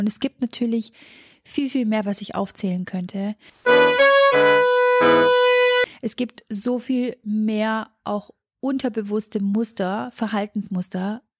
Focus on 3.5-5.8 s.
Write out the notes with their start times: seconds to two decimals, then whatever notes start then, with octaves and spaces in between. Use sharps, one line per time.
3.65 F#2 E3 B3 D4 B4
3.99 C#5
4.32 D3 G#3 D4 B4
5.00 G#2 E3 B3 E4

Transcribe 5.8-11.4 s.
Es gibt so viel mehr auch unterbewusste Muster, Verhaltensmuster,